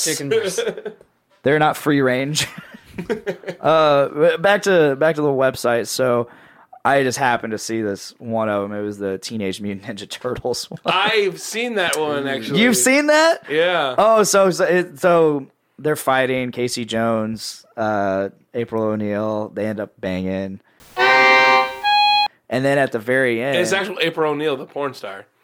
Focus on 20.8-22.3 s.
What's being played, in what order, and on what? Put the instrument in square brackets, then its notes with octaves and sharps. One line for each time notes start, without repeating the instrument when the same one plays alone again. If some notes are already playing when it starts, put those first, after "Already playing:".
[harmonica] G4 C5 A#5
G#5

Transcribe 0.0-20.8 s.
Chicken breasts. They're not free range. uh, back to back to the website. So I just happened to see this one of them. It was the Teenage Mutant Ninja Turtles. one. I've seen that one actually. You've seen that? Yeah. Oh, so so, it, so they're fighting Casey Jones, uh, April O'Neil. They end up banging,